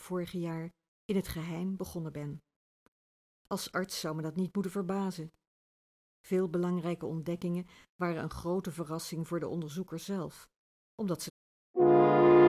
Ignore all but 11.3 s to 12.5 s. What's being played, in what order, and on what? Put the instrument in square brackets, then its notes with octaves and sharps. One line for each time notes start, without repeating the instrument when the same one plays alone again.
[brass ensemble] D3 G#3 B3 F4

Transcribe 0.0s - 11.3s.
vorige jaar in het geheim begonnen ben. Als arts zou me dat niet moeten verbazen. Veel belangrijke ontdekkingen waren een grote verrassing voor de onderzoeker zelf, omdat ze